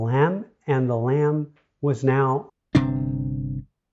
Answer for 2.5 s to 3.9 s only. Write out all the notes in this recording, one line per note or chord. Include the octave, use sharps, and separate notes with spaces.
G1 C3 C4 D4